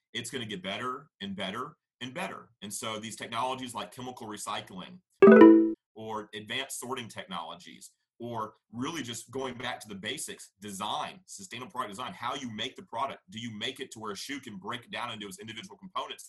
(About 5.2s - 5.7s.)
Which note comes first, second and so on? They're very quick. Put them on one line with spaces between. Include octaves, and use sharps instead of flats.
G4 A3 B4 A4 E4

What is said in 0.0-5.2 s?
it's going to get better and better and better. And so these technologies like chemical recycling